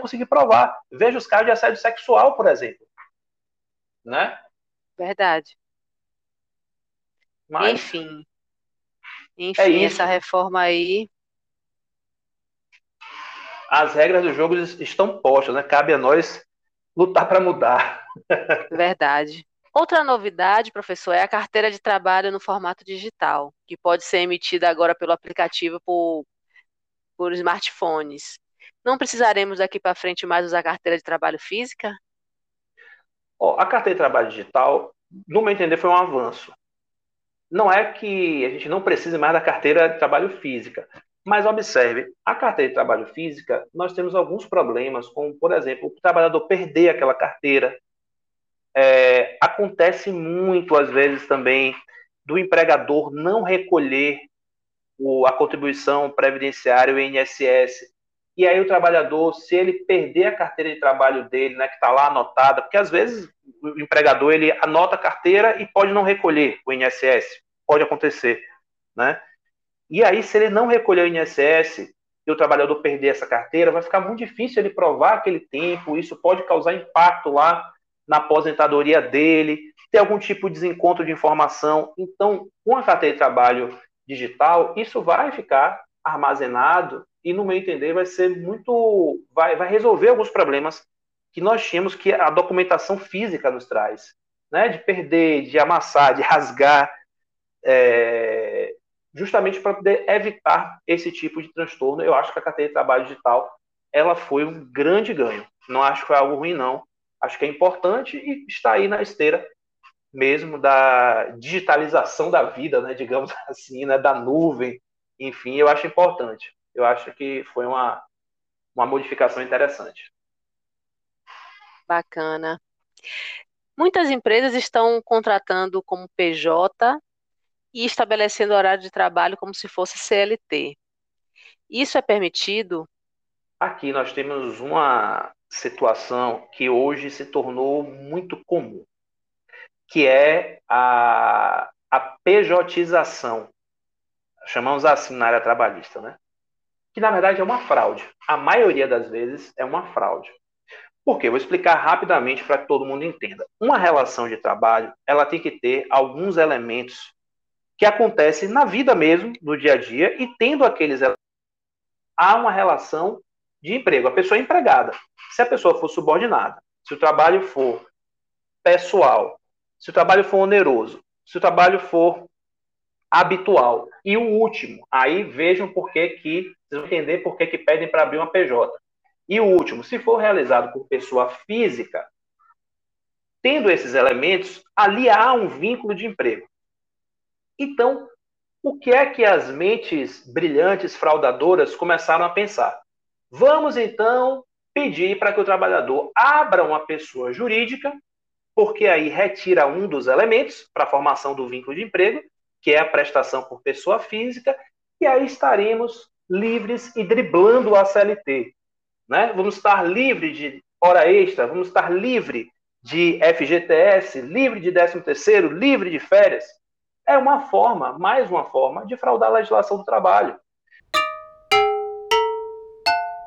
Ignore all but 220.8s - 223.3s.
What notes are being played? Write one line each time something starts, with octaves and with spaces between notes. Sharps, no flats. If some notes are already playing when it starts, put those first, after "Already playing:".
D#5 D6 D#6 A6 D7 F7
G#4 G5 E6 C7
A4 A#5 B6 C#7
F5 A5 F#6